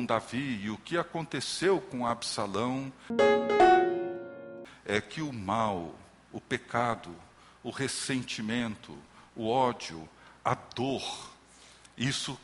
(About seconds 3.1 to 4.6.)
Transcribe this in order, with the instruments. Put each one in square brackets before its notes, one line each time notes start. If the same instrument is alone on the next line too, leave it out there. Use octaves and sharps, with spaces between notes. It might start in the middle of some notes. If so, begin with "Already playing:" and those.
Already playing: [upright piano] A#3
[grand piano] G#4 [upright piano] C#5
[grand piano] G#4
[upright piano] F4 [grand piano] F#4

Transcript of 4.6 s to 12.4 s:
é que o mal, o pecado, o ressentimento, o ódio, a dor, isso